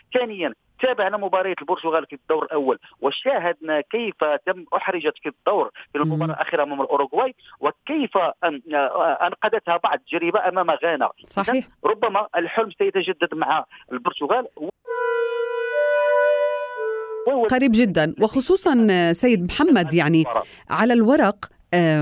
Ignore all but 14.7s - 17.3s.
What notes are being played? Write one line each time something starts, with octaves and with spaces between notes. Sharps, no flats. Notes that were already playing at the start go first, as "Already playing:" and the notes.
A#4 B4
D5
A4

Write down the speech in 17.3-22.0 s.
قريب جدا. وخصوصا سيد محمد يعني على الورق